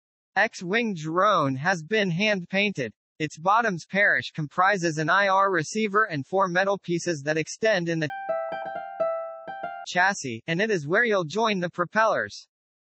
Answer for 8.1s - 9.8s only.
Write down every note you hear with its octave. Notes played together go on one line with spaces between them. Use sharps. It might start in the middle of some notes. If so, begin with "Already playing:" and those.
Already playing: G5
E5
G5
G5
F5
E5
G5
F5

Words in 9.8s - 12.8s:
chassis, and it is where you'll join the propellers.